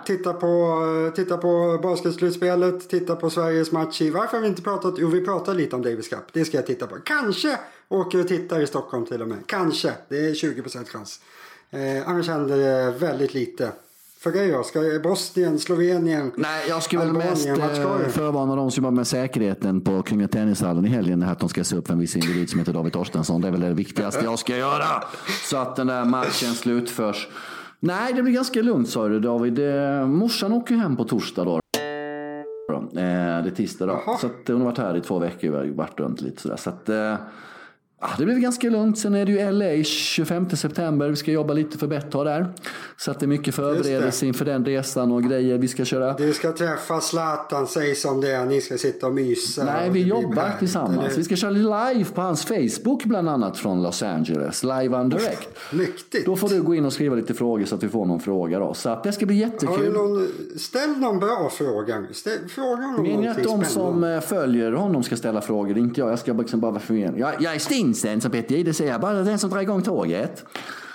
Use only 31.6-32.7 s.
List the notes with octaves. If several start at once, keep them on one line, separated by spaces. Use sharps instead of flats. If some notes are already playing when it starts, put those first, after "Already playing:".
D3